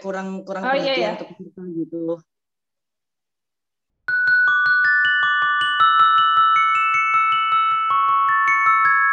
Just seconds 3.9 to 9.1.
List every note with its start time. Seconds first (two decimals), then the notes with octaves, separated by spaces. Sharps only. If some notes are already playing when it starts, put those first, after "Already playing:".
4.08 F#6
4.27 F#6
4.48 D6
4.66 F#6
4.85 A6
5.05 F#7
5.23 D6
5.42 D6
5.61 F#7
5.80 E6
6.00 E6
6.18 F#7
6.37 E6
6.56 C#7
6.75 E7
6.94 C#7
7.14 E6
7.32 F#7
7.52 E6
7.71 E6
7.90 C#6
8.09 C#6
8.29 A6
8.48 C#7
8.66 E6
8.85 G#6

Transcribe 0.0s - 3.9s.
kurang kurang Oh, iya, perhatian iya. ke peserta gitu.